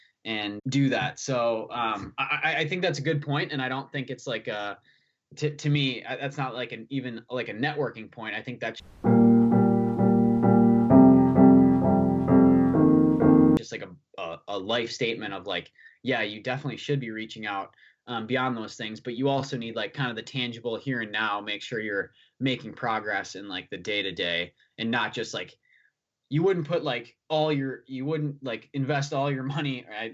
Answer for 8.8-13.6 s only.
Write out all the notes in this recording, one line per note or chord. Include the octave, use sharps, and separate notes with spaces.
A#2 G3 A#3
A#2 G3 A#3
A#2 G3 A#3
A#2 G3 A#3
F2 C3 G3
F2 C3 G3
F2 C3 G3
F2 C3 G3
F2 D#3 A#3
F2 D#3 A#3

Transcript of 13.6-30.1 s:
just like a, a, a life statement of like yeah you definitely should be reaching out um, beyond those things but you also need like kind of the tangible here and now make sure you're making progress in like the day to day and not just like you wouldn't put like all your you wouldn't like invest all your money right?